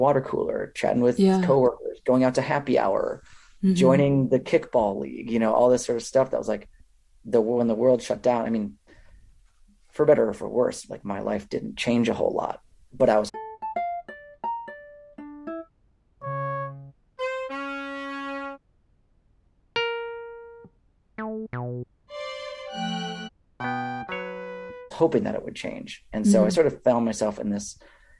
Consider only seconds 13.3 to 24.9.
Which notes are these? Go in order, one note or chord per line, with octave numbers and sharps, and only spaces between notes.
A4
A5
F5
D5
A#5
D5
D4
E4
C#3 C#5
C5
C#4
A#4
A3
B2
C5 D5 C6
F3 A3 G5 F#6
B2 B3 G5
F#3 B4 C#5